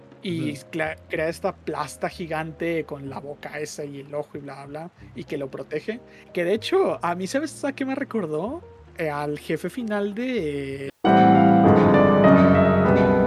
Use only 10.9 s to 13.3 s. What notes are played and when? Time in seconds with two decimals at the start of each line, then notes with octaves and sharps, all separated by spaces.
11.04 A2 E3 G3 C4 F#5
11.35 F5
11.64 G#1 G2 D3 F3 G#3
11.94 D5
12.24 F#2 C#3 F#3 D#5
12.55 E5
12.84 C2 B2 G3 B3